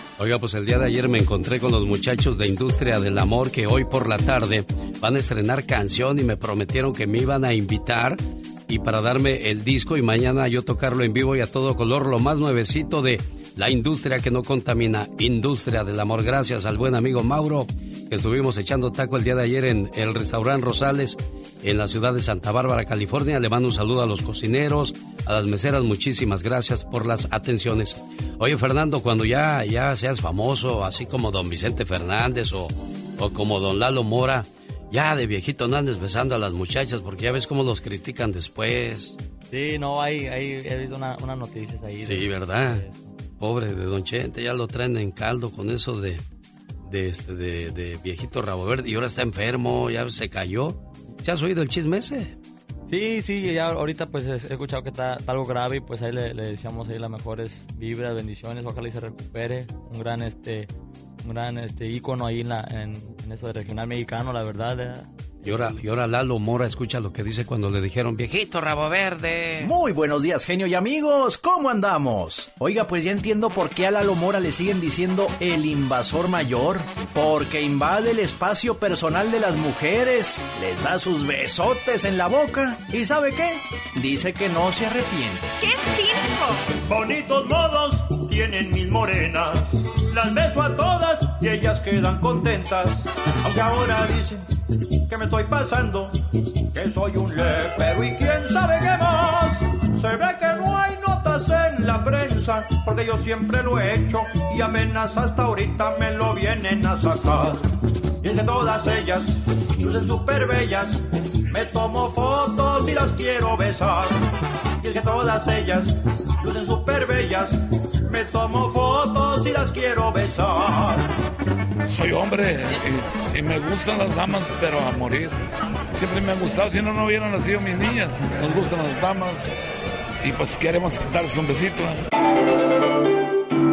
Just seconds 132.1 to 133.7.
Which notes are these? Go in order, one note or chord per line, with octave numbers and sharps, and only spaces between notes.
D3 C4 E4 E5 A5
D5 G5
G4 C5
C5 E5
C5 E5
C5 E5
A4 D5
G4
D3 C4 E4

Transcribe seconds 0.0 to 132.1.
Oiga, pues el día de ayer me encontré con los muchachos de Industria del Amor que hoy por la tarde van a estrenar canción y me prometieron que me iban a invitar y para darme el disco y mañana yo tocarlo en vivo y a todo color, lo más nuevecito de la industria que no contamina, Industria del Amor. Gracias al buen amigo Mauro que estuvimos echando taco el día de ayer en el restaurante Rosales en la ciudad de Santa Bárbara, California. Le mando un saludo a los cocineros, a las meseras, muchísimas gracias por las atenciones. Oye, Fernando, cuando ya, ya seas famoso, así como don Vicente Fernández o, o como don Lalo Mora, ya de viejito no andes besando a las muchachas porque ya ves cómo los critican después. Sí, no, hay, hay he visto una- unas noticias ahí. Sí, de- ¿verdad? de. Pobre de Don Chente, ya lo traen en caldo con eso de, de, este, de, de viejito rabo verde y ahora está enfermo, ya se cayó. ¿Se has oído el chisme ese? Sí, sí, ya ahorita pues he escuchado que está, está algo grave y pues ahí le, le deseamos ahí las mejores vibras, bendiciones, ojalá y se recupere. Un gran este gran este ícono ahí en, la, en, en eso de regional mexicano, la verdad. eh. Y ahora, y ahora Lalo Mora escucha lo que dice cuando le dijeron, viejito rabo verde. Muy buenos días, genio y amigos. ¿Cómo andamos? Oiga, pues ya entiendo por qué a Lalo Mora le siguen diciendo el invasor mayor. Porque invade el espacio personal de las mujeres, les da sus besotes en la boca. ¿Y sabe qué? Dice que no se arrepiente. ¡Qué circo! Bonitos modos tienen mis morenas. Las beso a todas y ellas quedan contentas. Aunque ahora dicen que me estoy pasando, que soy un lepero y quién sabe qué más. Se ve que no hay notas en la prensa, porque yo siempre lo he hecho y apenas hasta ahorita me lo vienen a sacar. Y es que todas ellas lucen súper bellas, me tomo fotos y las quiero besar. Y es que todas ellas lucen súper bellas, me tomo fotos y las quiero besar. Soy hombre y, y me gustan las damas, pero a morir. Siempre me han gustado, si no, no hubieran nacido mis niñas. Nos gustan las damas y pues queremos darles un besito.